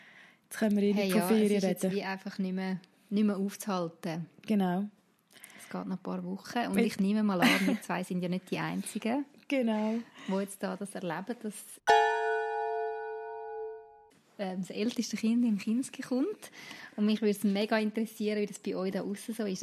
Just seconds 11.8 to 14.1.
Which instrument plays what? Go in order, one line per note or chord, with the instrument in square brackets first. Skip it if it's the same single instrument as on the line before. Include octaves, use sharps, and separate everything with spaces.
[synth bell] A4 F5 G#5 A#5 F#6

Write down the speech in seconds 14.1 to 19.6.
ähm, das älteste Kind in Kinski kommt. Und mich würde es mega interessieren, wie das bei euch da außen so ist.